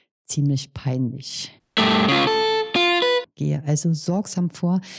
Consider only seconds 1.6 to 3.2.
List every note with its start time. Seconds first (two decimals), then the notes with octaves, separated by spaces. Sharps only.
1.78 G2 A3
2.08 C#3 F4
2.27 A4
2.76 F4
3.02 B4